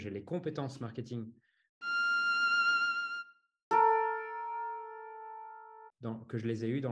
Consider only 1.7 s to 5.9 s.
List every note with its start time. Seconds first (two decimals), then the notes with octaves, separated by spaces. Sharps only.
1.85 F6
3.71 A4 A#4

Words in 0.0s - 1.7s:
j'ai les compétences marketing